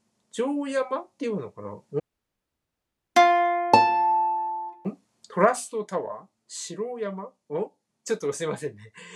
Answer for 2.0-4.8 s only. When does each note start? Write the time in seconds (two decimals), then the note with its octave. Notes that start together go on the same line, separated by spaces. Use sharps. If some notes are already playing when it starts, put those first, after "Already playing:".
3.16 F4
3.73 A5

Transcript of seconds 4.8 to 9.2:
ん？トラストタワー？白山？ん？ちょっとすいませんね。